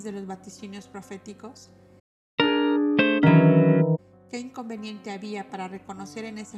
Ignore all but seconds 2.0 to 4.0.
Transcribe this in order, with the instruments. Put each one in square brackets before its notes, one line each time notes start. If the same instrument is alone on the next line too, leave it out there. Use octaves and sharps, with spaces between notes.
[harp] D4 G#4 [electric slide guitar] A#4
[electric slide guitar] A3 C5
[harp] D#3 E3 [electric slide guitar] F#3 C#4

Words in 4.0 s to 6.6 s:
¿Qué inconveniente había para reconocer en ese